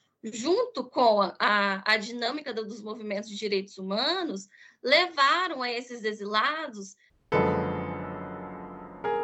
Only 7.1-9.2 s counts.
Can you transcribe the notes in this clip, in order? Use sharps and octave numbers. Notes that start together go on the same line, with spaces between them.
F#1 F#2 D3 F3 G#3 A4 B4
G#4 A#4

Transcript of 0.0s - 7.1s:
junto com a, a dinâmica dos movimentos de direitos humanos, levaram a esses exilados